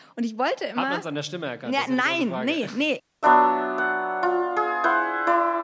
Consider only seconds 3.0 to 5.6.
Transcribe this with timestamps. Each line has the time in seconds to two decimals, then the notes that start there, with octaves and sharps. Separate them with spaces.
3.23 F#3 B3 D4 E5
3.78 F#5
4.23 F4
4.56 G#4
4.84 E4 C5 F#5
5.27 E4 D5